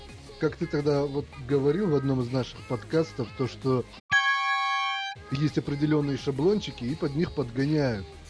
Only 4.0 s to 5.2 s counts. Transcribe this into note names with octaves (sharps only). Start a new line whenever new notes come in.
G5 C#6 G#6